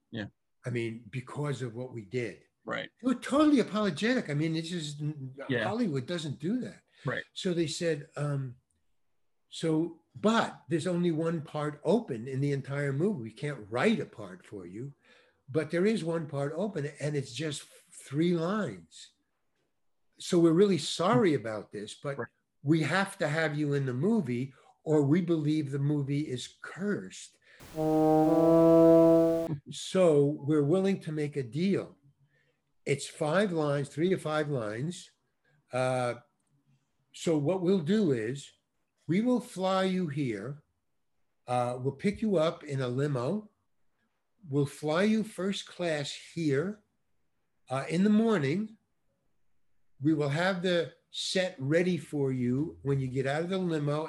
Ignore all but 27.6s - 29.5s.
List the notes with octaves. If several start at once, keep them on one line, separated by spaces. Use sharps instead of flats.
D#3
E3